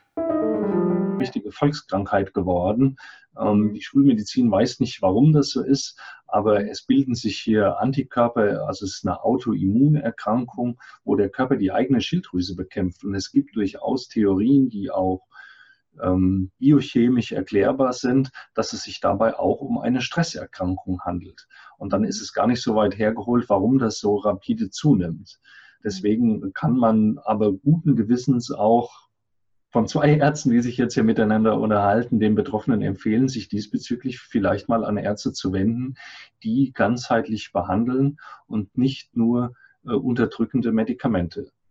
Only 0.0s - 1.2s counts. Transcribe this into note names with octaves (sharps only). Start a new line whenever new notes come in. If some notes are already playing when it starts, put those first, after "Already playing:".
E4
D#4
A3
G#3
G3
F3
G3